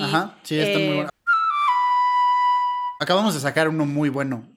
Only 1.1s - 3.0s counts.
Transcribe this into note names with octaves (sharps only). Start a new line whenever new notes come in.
F6
E6
D6
B5